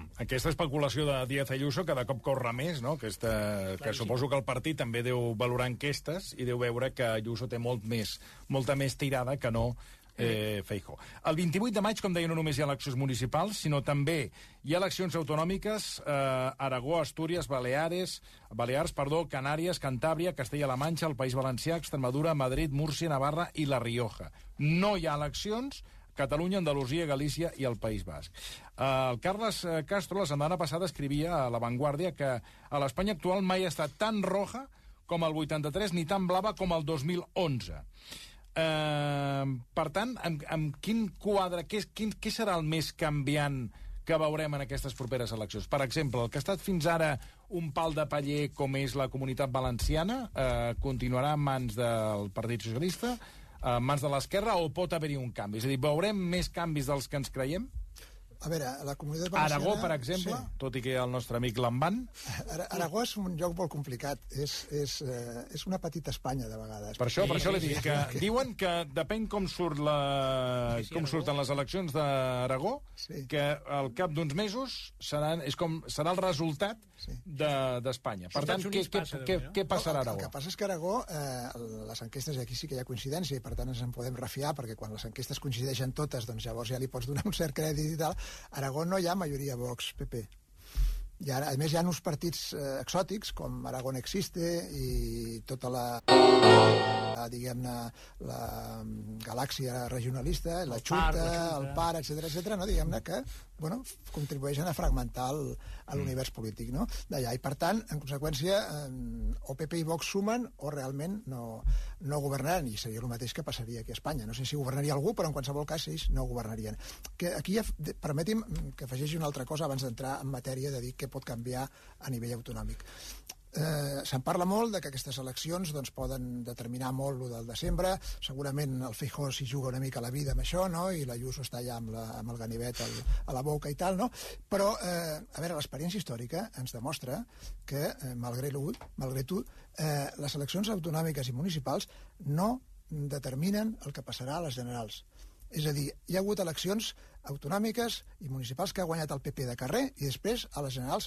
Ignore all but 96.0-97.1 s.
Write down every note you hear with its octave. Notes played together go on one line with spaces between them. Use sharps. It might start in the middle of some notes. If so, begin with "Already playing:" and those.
C3 D#3 F#4
A2 E3 F#4
A#4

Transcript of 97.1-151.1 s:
diguem-ne, la mm, galàxia regionalista, la Junta. el PAR, etc etc. no? diguem-ne que bueno, contribueixen a fragmentar a l'univers polític no? d'allà. I, per tant, en conseqüència, eh, o PP i Vox sumen o realment no, no governaran, i seria el mateix que passaria aquí a Espanya. No sé si governaria algú, però en qualsevol cas ells no governarien. Que aquí, ja permeti'm mm, que afegeixi una altra cosa abans d'entrar en matèria de dir què pot canviar a nivell autonòmic. Eh, Se'n parla molt de que aquestes eleccions doncs, poden determinar molt el del desembre, segurament el Feijó s'hi juga una mica la vida amb això, no? i la Ayuso està allà amb, la, amb el ganivet al, a la boca i tal, no? però, eh, a veure, l'experiència històrica ens demostra que, eh, malgrat, malgrat tot, eh, les eleccions autonòmiques i municipals no determinen el que passarà a les generals. És a dir, hi ha hagut eleccions autonòmiques i municipals que ha guanyat el PP de carrer i després a les generals